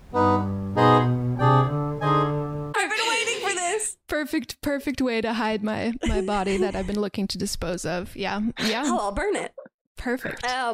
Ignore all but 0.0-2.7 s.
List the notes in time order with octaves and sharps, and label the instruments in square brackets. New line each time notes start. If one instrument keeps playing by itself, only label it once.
[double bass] G2 [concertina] B3 D#4 B4
[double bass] B2 [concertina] B3 D#4 G#4 C5 D#5
[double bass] C3 [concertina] D4 G#4 D5 G5
[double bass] D3
[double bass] D3 [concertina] D#4 G#4 C5 D#5 G#5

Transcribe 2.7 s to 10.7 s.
I've been waiting for this. perfect perfect way to hide my my body that I've been looking to dispose of. Yeah. Yeah. Oh, I'll burn it. Perfect. Oh